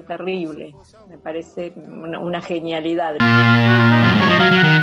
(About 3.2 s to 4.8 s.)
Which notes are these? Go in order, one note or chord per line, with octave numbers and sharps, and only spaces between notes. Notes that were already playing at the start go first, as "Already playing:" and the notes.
Already playing: A#2 F4
F#4
F4
D#4
F#2 F4
G#2
F#3 C#5
F3 D#5
F#3 F5
F#3
F#5
D#3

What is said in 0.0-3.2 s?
terrible. Me parece una, genialidad